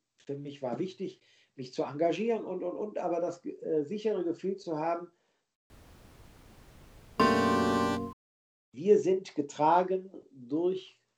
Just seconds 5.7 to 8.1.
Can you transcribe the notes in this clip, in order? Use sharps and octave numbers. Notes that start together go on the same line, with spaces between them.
F#2 B2 A3 A#3 D4 G4 C6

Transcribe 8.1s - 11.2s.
wir sind getragen durch